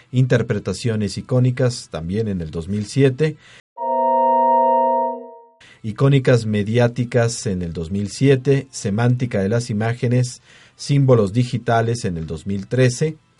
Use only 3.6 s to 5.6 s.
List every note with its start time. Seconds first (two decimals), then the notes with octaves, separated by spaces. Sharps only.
3.80 B3 A#4 C5 E5 A#5